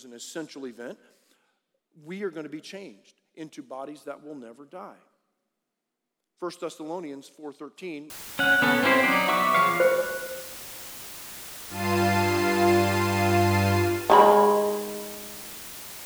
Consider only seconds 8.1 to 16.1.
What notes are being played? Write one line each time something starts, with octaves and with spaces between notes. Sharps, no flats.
C#4 F#5
B3 C#4 A4
C4 C#4 E4 G4 C5
F#3 D#4 F#4 D5
B3 E5 C#6 D6 E6
F3 G#4 C#5 F5
C5
G2 F4 A5 C7 D#7
D#3 G#3 B5